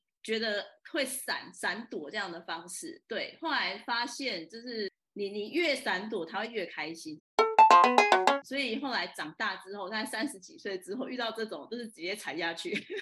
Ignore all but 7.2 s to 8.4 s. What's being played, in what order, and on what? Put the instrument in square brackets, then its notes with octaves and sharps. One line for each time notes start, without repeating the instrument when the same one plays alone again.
[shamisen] A4
A5
F3
B3
G#4
F#3
C#4